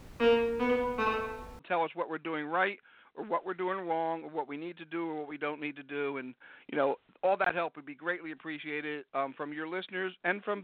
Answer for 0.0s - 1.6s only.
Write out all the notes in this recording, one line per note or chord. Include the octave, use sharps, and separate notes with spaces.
A#3
B3
A3